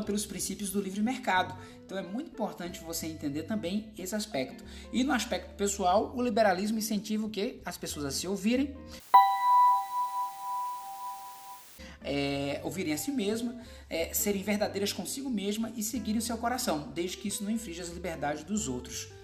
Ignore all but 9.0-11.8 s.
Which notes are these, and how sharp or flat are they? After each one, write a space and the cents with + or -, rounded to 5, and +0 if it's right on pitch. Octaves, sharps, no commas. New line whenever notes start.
G5 +0 B5 +0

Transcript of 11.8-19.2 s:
é, ouvirem a si mesma, é, serem verdadeiras consigo mesma e seguirem o seu coração, desde que isso não infrinja as liberdades dos outros.